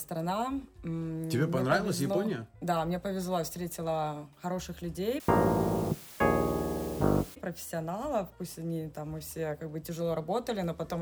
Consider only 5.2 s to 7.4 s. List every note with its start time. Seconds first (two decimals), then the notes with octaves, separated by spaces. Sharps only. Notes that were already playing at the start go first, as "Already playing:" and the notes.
5.28 A1 G2 F3 F#3 A#3 A#5
6.20 A#1 D#2 G#4 C#5
7.01 G1 D#3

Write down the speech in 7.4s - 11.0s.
профессионалов, пусть они там мы все как бы тяжело работали, но потом